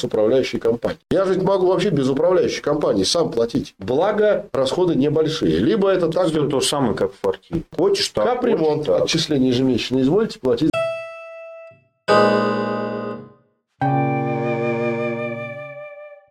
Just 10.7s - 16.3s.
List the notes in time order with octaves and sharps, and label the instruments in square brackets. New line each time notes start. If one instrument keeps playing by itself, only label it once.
[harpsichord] E5
A#1 G#3 D#4 B4
[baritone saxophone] A#2 [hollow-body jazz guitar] C#3 [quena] D5 [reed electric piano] G5